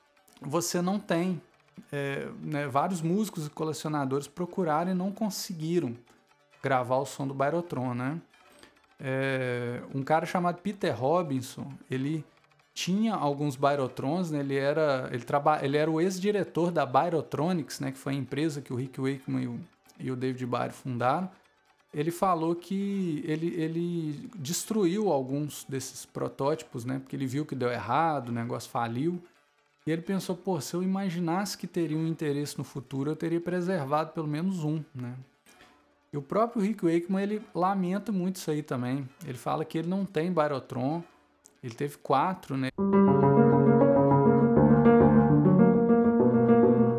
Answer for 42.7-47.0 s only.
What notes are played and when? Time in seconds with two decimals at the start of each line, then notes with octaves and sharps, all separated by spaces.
42.78 G3
42.93 G3
43.07 C#3
43.23 C#3
43.37 A#3
43.52 C#3
43.66 A#3
43.81 C#4
43.96 C#3
44.11 C#3
44.25 A#3
44.41 A#3
44.56 D2
44.70 A#3
44.85 A#3
45.00 D2
45.15 A#3
45.30 D3
45.45 F#3
45.59 A#3
45.74 A#3
45.89 A#3
46.04 A#3
46.19 B2
46.34 A#3
46.48 A#3
46.63 B2
46.78 A#3